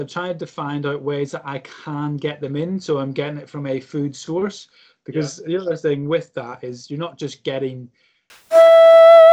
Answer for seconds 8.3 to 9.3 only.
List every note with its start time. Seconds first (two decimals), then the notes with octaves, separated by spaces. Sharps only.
8.53 E5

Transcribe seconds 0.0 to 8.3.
I've tried to find out ways that I can get them in, so I'm getting it from a food source. Because yeah. the other thing with that is you're not just getting